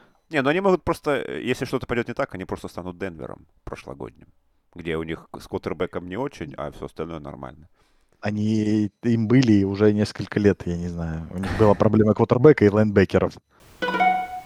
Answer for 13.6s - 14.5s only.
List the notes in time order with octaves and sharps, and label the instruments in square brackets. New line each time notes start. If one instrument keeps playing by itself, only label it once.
[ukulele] B4
B5
A#4
F#5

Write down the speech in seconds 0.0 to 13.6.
Не, ну они могут просто, э, если что-то пойдет не так, они просто станут Денвером прошлогодним. Где у них с квотербеком не очень, а все остальное нормально. Они им были уже несколько лет, я не знаю. У них была проблема квотербека и лайнбекеров.